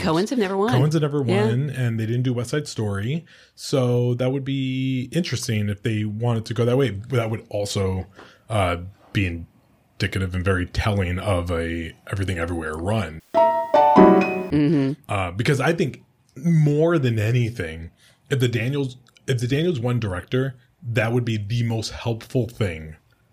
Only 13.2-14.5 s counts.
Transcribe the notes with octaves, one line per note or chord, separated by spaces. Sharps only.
E5 A#5
D5 F#5 A5
F#3 G3 E4 F#4 D#5 B5
D#7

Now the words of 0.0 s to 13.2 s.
Coens have never won. Coens have never Yeah. won, and they didn't do West Side Story. So that would be interesting if they wanted to go that way. That would also uh, be indicative and very telling of a Everything Everywhere run.